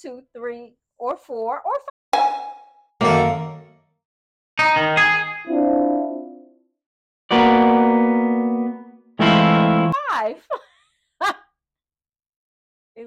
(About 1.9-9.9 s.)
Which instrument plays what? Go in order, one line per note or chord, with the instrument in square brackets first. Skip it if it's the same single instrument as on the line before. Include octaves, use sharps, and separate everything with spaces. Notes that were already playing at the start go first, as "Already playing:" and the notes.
[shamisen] G#5
[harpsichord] F#2 D#3 A4 [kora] A#3
[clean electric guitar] D#4
D#3
G#4
[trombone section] C4 D4 E4 F4
[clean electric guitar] A#3 B3 F#4 D5
E3 G#3 A3 C4 E4 F4